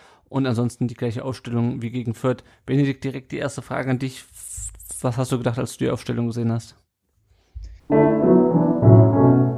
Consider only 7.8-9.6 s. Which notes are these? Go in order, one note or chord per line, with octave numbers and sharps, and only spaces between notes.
D3 A3 E4
F#3 B3 E4
E3 B3 D4
A2 F#3 C#4 E4
B2 A3 C#4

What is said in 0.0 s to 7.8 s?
und ansonsten die gleiche Aufstellung wie gegen Fürth. Benedikt, direkt die erste Frage an dich. Was hast du gedacht, als du die Aufstellung gesehen hast?